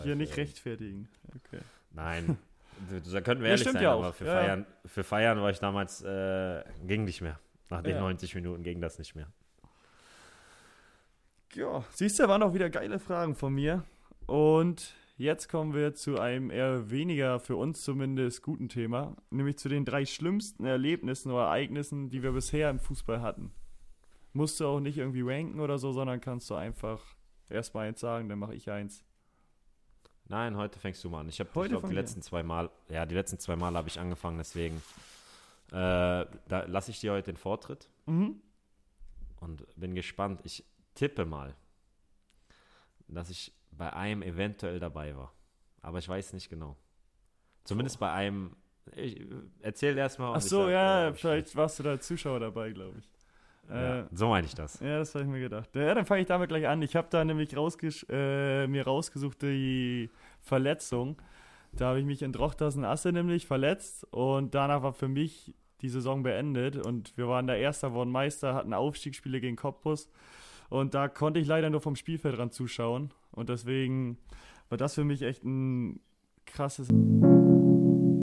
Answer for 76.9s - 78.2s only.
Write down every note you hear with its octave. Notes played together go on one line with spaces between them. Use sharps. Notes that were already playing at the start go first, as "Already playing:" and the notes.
Already playing: A2 E3 A3 C4
C3 F3 G#3 C#4 F4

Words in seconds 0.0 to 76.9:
hier ich, nicht rechtfertigen. Okay. Nein. Da könnten wir Ja, ehrlich stimmt sein, ja aber für, Ja, ja. Feiern, für Feiern war ich damals, äh, ging nicht mehr. Nach den Ja. 90 Minuten ging das nicht mehr. Ja, siehst du, waren auch wieder geile Fragen von mir. Und jetzt kommen wir zu einem eher weniger, für uns zumindest, guten Thema. Nämlich zu den drei schlimmsten Erlebnissen oder Ereignissen, die wir bisher im Fußball hatten. Musst du auch nicht irgendwie ranken oder so, sondern kannst du einfach erstmal eins sagen, dann mache ich eins. Nein, heute fängst du mal an. Ich habe, Heute ich glaube, die letzten zwei Mal, ja, die letzten zwei Mal habe ich angefangen, deswegen äh, da lasse ich dir heute den Vortritt Mhm. und bin gespannt. Ich tippe mal, dass ich bei einem eventuell dabei war. Aber ich weiß nicht genau. Zumindest bei einem. Ich, erzähl erstmal. Ach so, ja, vielleicht warst du da als Zuschauer dabei, glaube ich. Ja, Äh, so meine ich das. Ja, das habe ich mir gedacht. Ja, dann fange ich damit gleich an. Ich habe da nämlich rausges äh, mir rausgesucht die Verletzung. Da habe ich mich in Drochtersen Asse nämlich verletzt und danach war für mich die Saison beendet und wir waren da Erster, wurden Meister, hatten Aufstiegsspiele gegen Cottbus und da konnte ich leider nur vom Spielfeldrand zuschauen und deswegen war das für mich echt ein krasses